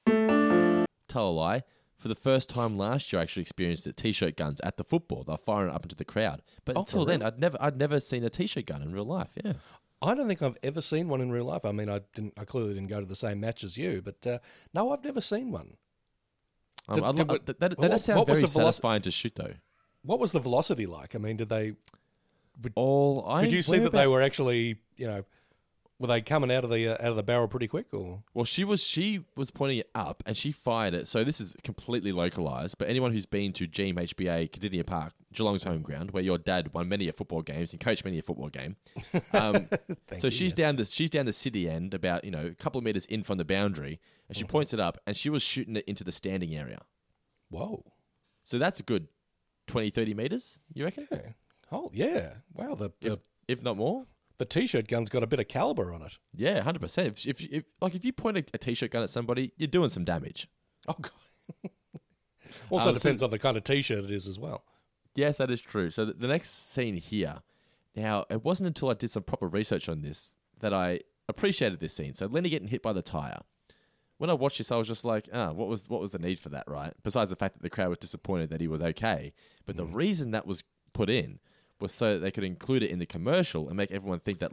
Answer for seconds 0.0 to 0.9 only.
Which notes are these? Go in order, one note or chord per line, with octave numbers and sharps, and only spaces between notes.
A3
D4
F3